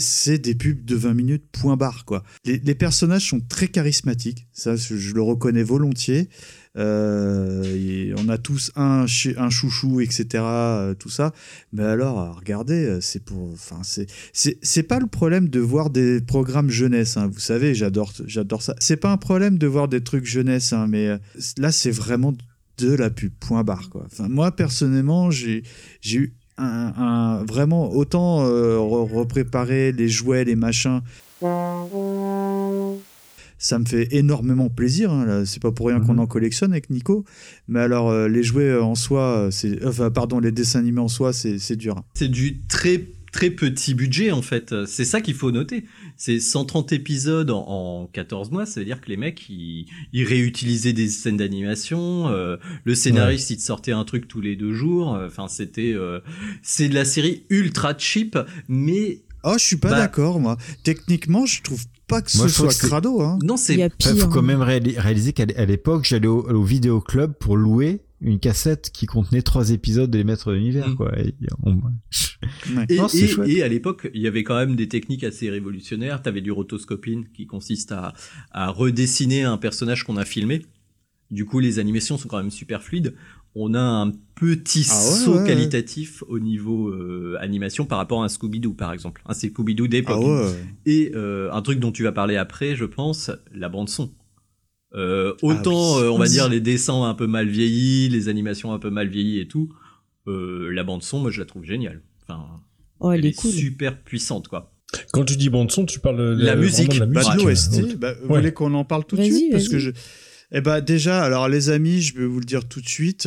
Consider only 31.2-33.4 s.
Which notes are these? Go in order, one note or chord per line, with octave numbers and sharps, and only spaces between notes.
F3
G3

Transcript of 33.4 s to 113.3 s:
ça me fait énormément plaisir. Hein, c'est pas pour rien qu'on Mhm. en collectionne avec Nico. Mais alors, euh, les jouets en soi, c'est, enfin, pardon, les dessins animés en soi, c'est, c'est dur. c'est du très très petit budget en fait. C'est ça qu'il faut noter. C'est 130 épisodes en, en 14 mois. Ça veut dire que les mecs ils, ils réutilisaient des scènes d'animation. euh, le scénariste il te sortait un truc tous les deux jours. Enfin c'était euh, c'est de la série ultra cheap, mais Oh, je suis pas Bah- d'accord, moi. Techniquement, je trouve pas que Moi, ce soit que crado. Hein. non Il c'est pire. faut quand hein. même réali- réaliser qu'à l'époque, j'allais au, au vidéoclub pour louer une cassette qui contenait trois épisodes des Maîtres de l'univers, Mm. quoi. Et on- Ouais. Et, Non, et- à l'époque, il y avait quand même des techniques assez révolutionnaires. T'avais du rotoscoping qui consiste à, à redessiner un personnage qu'on a filmé. Du coup, les animations sont quand même super fluides. On a un petit Ah ouais, saut ouais, ouais. qualitatif au niveau euh, animation par rapport à un Scooby-Doo, par exemple. Un Scooby-Doo d'époque. Ah ouais. Et euh, un truc dont tu vas parler après, je pense, la bande son. Euh, autant, Ah oui. euh, on va Oui. dire les dessins un peu mal vieillis, les animations un peu mal vieillies et tout. Euh, la bande son, moi, je la trouve géniale. Enfin, Oh, elle, elle est est cool. super puissante, quoi. Quand tu dis bande son, tu parles de La musique. de la Bah, musique. de l'OST, ouais. bah, vous Ouais. voulez qu'on en parle tout de suite? Parce que je. Eh ben déjà, alors les amis, je vais vous le dire tout de suite.